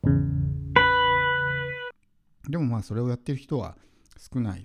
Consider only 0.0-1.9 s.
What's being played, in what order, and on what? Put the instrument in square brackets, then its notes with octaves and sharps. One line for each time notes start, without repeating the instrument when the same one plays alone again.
[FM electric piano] G#1 E2 C#3
[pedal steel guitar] B4